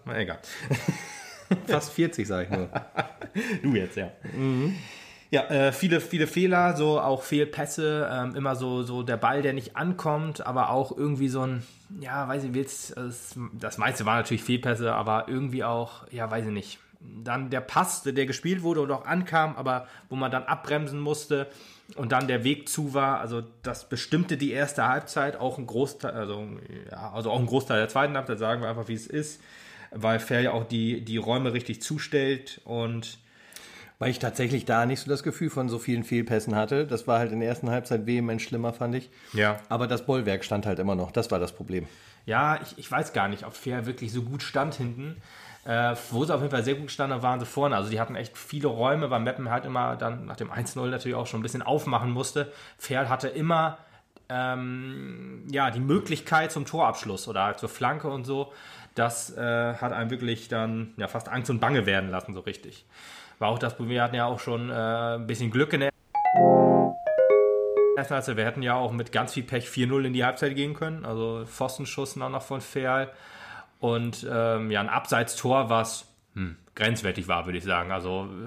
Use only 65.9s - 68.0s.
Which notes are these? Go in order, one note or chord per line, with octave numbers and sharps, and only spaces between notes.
G#5
F#5
C3 F3 G#3 C4 F5
D#5
C5
G#4
G#4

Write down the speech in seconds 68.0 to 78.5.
ersten Halbzeit. Wir hätten ja auch mit ganz viel Pech 4-0 in die Halbzeit gehen können. Also Pfostenschuss noch von Ferl. Und ähm, ja, ein Abseitstor, was hm, grenzwertig war, würde ich sagen. Also